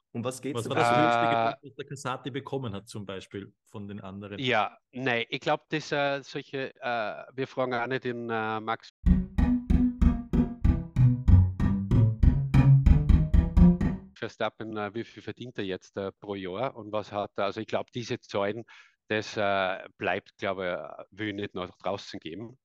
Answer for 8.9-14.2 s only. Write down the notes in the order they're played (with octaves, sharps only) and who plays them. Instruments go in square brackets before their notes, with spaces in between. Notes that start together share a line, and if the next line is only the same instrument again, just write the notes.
[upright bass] F#3
B3
B3
A#3
A#3
E3
B2
F#2
G2
A2
C#3
C#3
D3
D#3
E3
F3
F#3